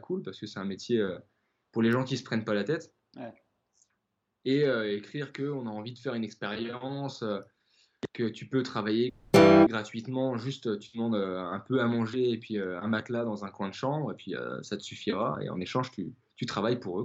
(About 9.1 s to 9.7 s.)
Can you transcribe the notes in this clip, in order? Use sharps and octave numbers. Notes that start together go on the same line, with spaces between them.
G2 E3 G3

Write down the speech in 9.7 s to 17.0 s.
gratuitement, juste tu demandes un peu à manger et puis un matelas dans un coin de chambre et puis ça te suffira et en échange tu, tu travailles pour eux